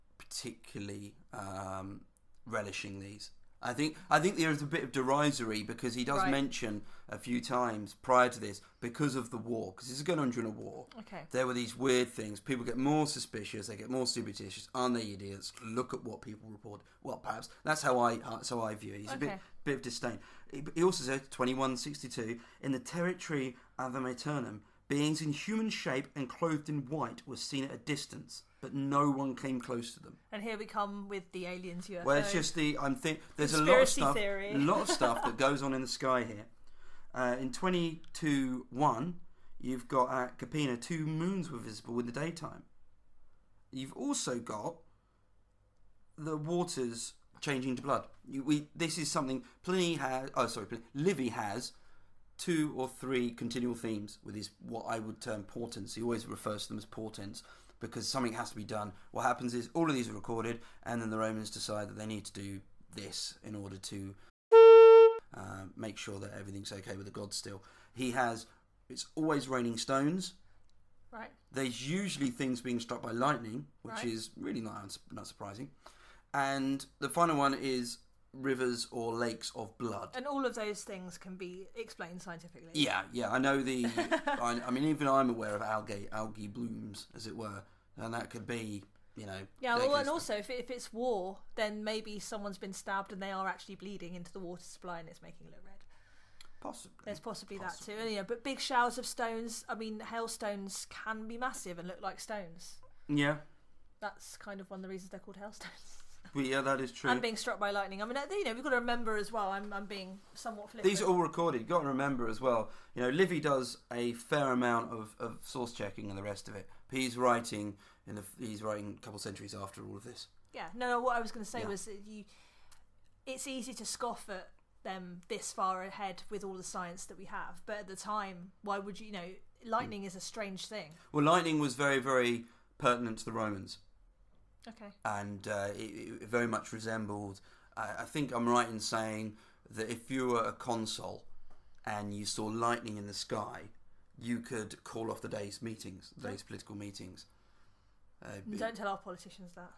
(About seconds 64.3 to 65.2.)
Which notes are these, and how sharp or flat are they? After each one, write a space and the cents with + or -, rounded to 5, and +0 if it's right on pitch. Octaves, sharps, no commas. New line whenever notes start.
A4 +45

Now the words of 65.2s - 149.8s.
uh, make sure that everything's okay with the gods. Still, he has. It's always raining stones. right. There's usually things being struck by lightning, which Right. is really not not surprising. And the final one is rivers or lakes of blood. And all of those things can be explained scientifically. Yeah, yeah, I know the. I, I mean, even I'm aware of algae, algae blooms, as it were, and that could be, you know. Yeah, well, and also if, it, if it's war, then maybe someone's been stabbed and they are actually bleeding into the water supply and it's making it look red. possibly. There's possibly that too. And, yeah, but big showers of stones, I mean, hailstones can be massive and look like stones. Yeah, That's kind of one of the reasons they're called hailstones. but yeah, that is true. and being struck by lightning. I mean, uh, you know, we've got to remember as well. I'm, I'm being somewhat flippant. These are all recorded. You've got to remember as well. You know, Livy does a fair amount of, of source checking and the rest of it. He's writing in the, he's writing a couple of centuries after all of this. Yeah, no, no. What I was going to say Yeah. was that you. It's easy to scoff at them this far ahead with all the science that we have, but at the time, why would you? You know, lightning is a strange thing. Well, lightning was very, very pertinent to the Romans. Okay. and uh, it, it very much resembled. I, I think I'm right in saying that if you were a consul and you saw lightning in the sky, you could call off the day's meetings, the day's political meetings. Uh, Don't tell our politicians that.